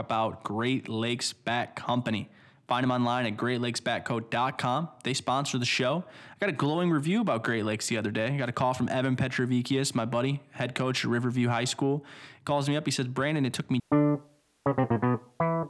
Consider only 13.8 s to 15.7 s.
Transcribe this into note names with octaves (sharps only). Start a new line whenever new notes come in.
D3 D4
C#3 C#4
C3 C4
A#2 A#3
B2 B3
E3 E4